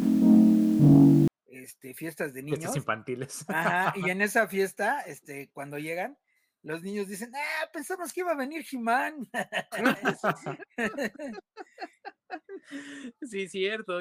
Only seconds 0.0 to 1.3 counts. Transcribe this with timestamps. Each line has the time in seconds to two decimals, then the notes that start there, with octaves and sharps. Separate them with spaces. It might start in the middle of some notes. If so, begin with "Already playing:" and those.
Already playing: F#3 A3 C4 D#4
0.22 F#3 A3 C4 D#4
0.79 D3 G3 A#3 C#4 E4